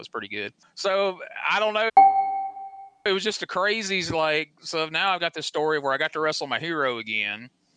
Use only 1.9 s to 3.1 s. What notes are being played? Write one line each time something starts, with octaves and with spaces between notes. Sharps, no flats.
G5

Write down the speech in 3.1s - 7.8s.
It was just a crazy, like, so now I've got this story where I got to wrestle my hero again,